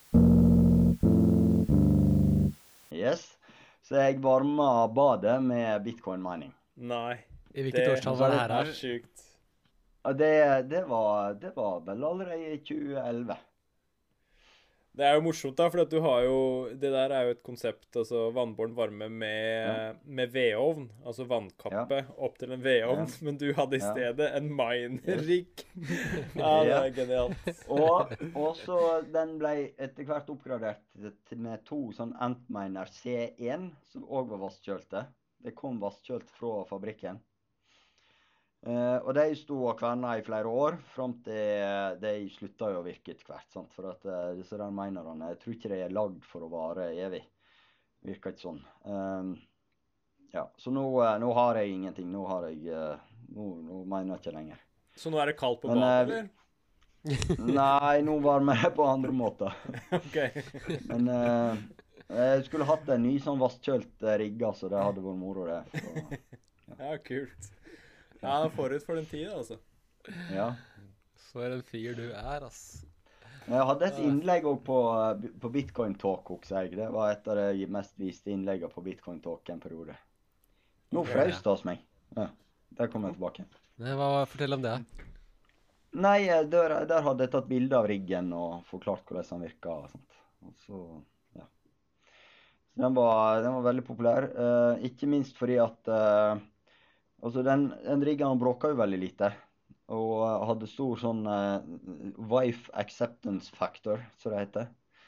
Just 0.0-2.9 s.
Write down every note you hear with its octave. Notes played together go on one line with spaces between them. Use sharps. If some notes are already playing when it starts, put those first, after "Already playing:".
F1 F2 A#3
F2 A2
D2 G2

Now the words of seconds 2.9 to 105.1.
Yes. Så jeg varma badet med bitcoin mining. Nei. I hvilket årstall var det her? Det er sjukt. Ja, det, det, var, det var vel allerede i 2011. Det er jo morsomt, da, for du har jo Det der er jo et konsept, altså vannbåren varme med, ja. med vedovn. Altså vannkappe ja. opp til en vedovn. Ja. Men du hadde i stedet en miner-rigg. ja, det er genialt. og, og så den ble etter hvert oppgradert med to sånn Antminer C1, som òg var vasskjølte. Det kom vasskjølt fra fabrikken. Uh, og de sto og kverna i flere år, fram til uh, de slutta å virke etter hvert. Sant? For at uh, disse der minerne, jeg tror ikke de er lagd for å vare evig. Virker ikke sånn. Um, ja, Så nå, nå, har jeg ingenting. Nå har jeg nå, nå mener jeg ikke lenger. Så nå er det kaldt på badet, eller? nei, nå varmer jeg på andre måter. ok. Men jeg skulle hatt en ny sånn vasskjølt rigge, så det hadde vært moro, det. Så, ja. ja, kult. Ja, forut for den tida, altså. Ja. For en fyr du er, ass. Jeg hadde et innlegg òg på, på Bitcoin Talk, husker jeg. Det var et av de mest viste innleggene på Bitcoin Talk en periode. Nå frøs det hos meg. Ja, Der kom jeg tilbake. Hva, fortell om det. Nei, eh, der, der, hadde jeg tatt bilde av riggen og forklart hvordan den virka. Og sånt. Og så, ja. Så den var, den var veldig populær. Uh, ikke minst fordi at uh, Altså, den, den riggen bråka jo veldig lite. Og hadde stor sånn uh, wife acceptance factor, som det heter.